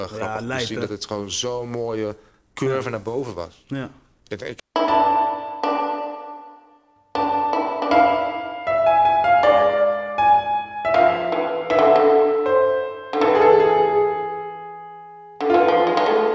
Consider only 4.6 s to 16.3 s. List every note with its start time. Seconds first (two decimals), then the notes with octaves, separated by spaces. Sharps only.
4.76 E4
4.88 D4 A5
5.63 D4
7.15 D4 A5
7.53 E4
7.82 D4
7.91 E4 F5
8.67 E5
8.86 G#5
9.05 G#5
9.24 F5
9.43 G#3 D5
10.18 G#5
10.85 E5
10.94 F3 F5
11.32 E3
11.70 E3 E5
11.79 D3
11.96 D3
12.46 C5
13.13 D3
13.21 E3 A4
13.35 G#4
13.41 A4
13.60 G#4
13.78 G#4
15.41 D3
15.50 E3 F4
15.68 F3
15.87 G#3
15.97 G#3
16.06 A3